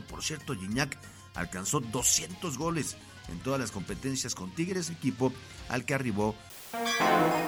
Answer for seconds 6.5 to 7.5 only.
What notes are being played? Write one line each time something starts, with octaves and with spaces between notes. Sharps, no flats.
A#3
C#6 D6 G6 G#6 B6 D7
F3 A3 C4 D#4 F4 F#4
E3
D#4 D#7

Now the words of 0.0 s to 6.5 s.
Por cierto, Gignac alcanzó 200 goles en todas las competencias con Tigres, equipo al que arribó